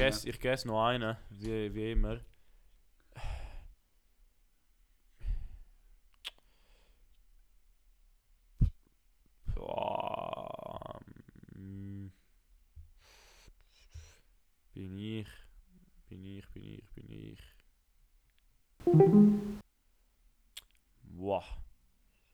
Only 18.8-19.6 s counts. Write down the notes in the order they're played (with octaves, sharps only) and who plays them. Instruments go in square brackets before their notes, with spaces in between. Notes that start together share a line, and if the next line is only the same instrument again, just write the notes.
[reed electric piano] F4
D#3
G4
E3
G#3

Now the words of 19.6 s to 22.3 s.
Boah.